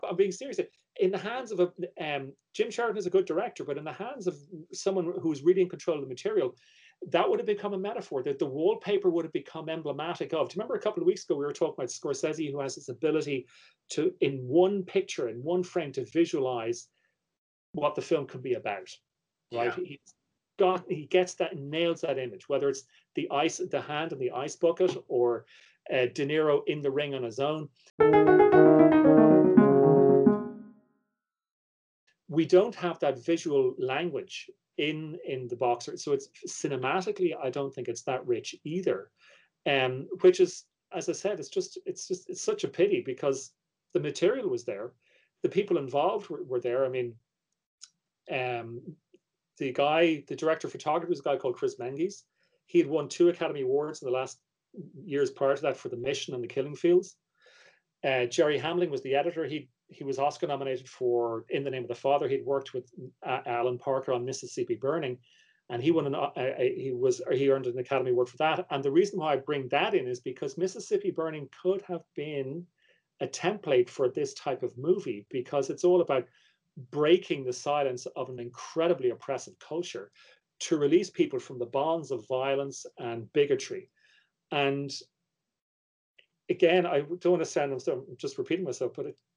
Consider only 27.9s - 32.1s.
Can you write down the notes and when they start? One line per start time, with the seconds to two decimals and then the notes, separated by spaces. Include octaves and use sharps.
28.00 D#3 A4
28.13 G#4
28.27 F#4
28.39 G#4
28.52 D#3 F#4
28.65 E4
28.79 E4
28.92 D#4
29.04 D#3 C#4
29.17 A3
29.30 F#3
29.44 F#3
29.57 C#3 G#3
29.70 F#3
29.83 D#3
29.96 F#3
30.09 F#3
30.26 G#3